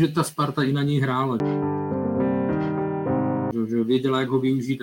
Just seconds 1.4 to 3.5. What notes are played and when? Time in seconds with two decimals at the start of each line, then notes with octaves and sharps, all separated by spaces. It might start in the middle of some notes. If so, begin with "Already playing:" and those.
Already playing: D3 G3 D4
1.62 G2
1.91 G2 C4
2.03 A#3
2.16 C3 G3 C4
2.49 D#3
2.78 G3
3.06 G#2 C3 C4